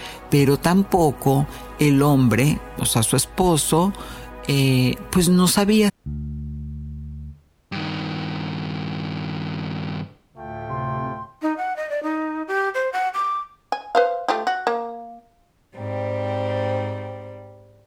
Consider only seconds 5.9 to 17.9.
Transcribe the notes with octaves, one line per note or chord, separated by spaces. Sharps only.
D2
G2 D#3
D2 A2 A3 F4 G5
C3 C6
D#4
F#5
D#5
D5
D#4
G4
C5
F#5
D6
G#5
B4 C5 F5
A3 F4 G4
F#4
A#3
G#2 G3 C4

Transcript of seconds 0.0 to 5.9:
pero tampoco el hombre, o sea, su esposo, eh, pues no sabía